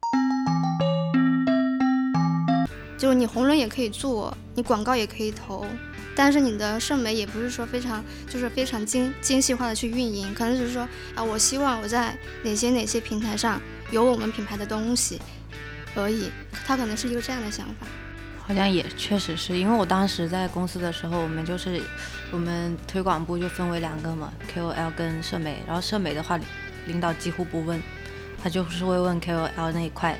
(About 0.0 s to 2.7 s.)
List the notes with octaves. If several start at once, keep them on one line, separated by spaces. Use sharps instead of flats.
A#5
C4 G#5
G#5
E3 G#5
G5
E3 C#5
C4
C4 E5
C4 G5
E3 G#5
C4 F5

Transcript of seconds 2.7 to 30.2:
就你红人也可以做，你广告也可以投，但是你的社媒也不是说非常就是非常精精细化的去运营，可能只是说啊，我希望我在哪些哪些平台上有我们品牌的东西而已，他可能是一个这样的想法。好像也确实是因为我当时在公司的时候，我们就是 我们推广部就分为两个嘛，KOL 跟社媒。然后社媒的话，领导几乎不问，他就是会问 KOL 那一块。